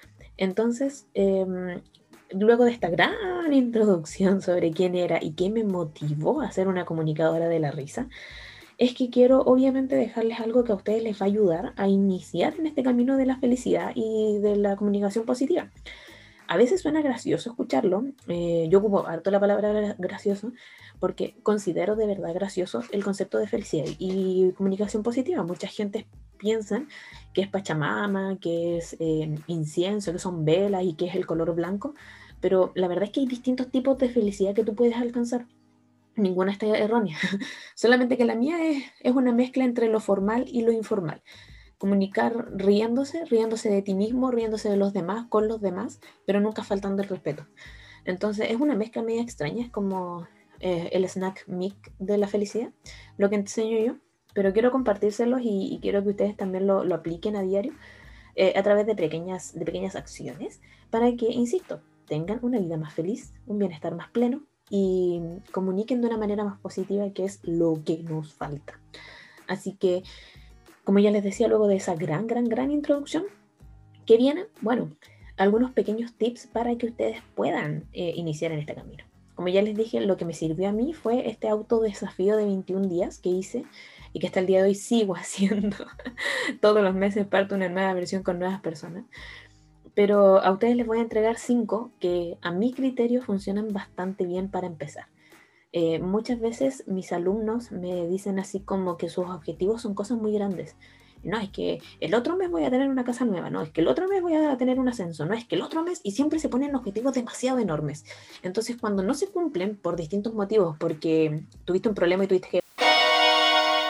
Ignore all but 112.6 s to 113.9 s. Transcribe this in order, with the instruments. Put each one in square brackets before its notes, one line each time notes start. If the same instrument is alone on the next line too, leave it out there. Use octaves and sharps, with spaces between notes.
[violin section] D#4 B4 F5 F#5 A#5 C#6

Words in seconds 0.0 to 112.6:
Entonces, em, luego de esta gran introducción sobre quién era y qué me motivó a ser una comunicadora de la risa, es que quiero obviamente dejarles algo que a ustedes les va a ayudar a iniciar en este camino de la felicidad y de la comunicación positiva. A veces suena gracioso escucharlo, eh, yo ocupo harto la palabra gracioso, porque considero de verdad gracioso el concepto de felicidad y comunicación positiva. Mucha gente piensa que es Pachamama, que es eh, incienso, que son velas y que es el color blanco, pero la verdad es que hay distintos tipos de felicidad que tú puedes alcanzar. Ninguna está errónea, solamente que la mía es, es una mezcla entre lo formal y lo informal comunicar riéndose, riéndose de ti mismo, riéndose de los demás, con los demás, pero nunca faltando el respeto. Entonces es una mezcla media extraña, es como eh, el snack mic de la felicidad, lo que enseño yo, pero quiero compartírselos y, quiero que ustedes también lo, apliquen a diario eh, a través de pequeñas, de pequeñas acciones para que, insisto, tengan una vida más feliz, un bienestar más pleno y comuniquen de una manera más positiva que es lo que nos falta. Así que, como ya les decía luego de esa gran, gran, gran introducción, ¿qué viene? Bueno, algunos pequeños tips para que ustedes puedan eh, iniciar en este camino. Como ya les dije, lo que me sirvió a mí fue este autodesafío de 21 días que hice y que hasta el día de hoy sigo haciendo. Todos los meses parto una nueva versión con nuevas personas. Pero a ustedes les voy a entregar cinco que a mi criterio funcionan bastante bien para empezar. Eh, muchas veces mis alumnos me dicen así como que sus objetivos son cosas muy grandes no, es que el otro mes voy a tener una casa nueva, no, es que el otro mes voy a tener un ascenso, no, es que el otro mes, y siempre se ponen objetivos demasiado enormes. Entonces, cuando no se cumplen por distintos motivos, porque tuviste un problema y tuviste que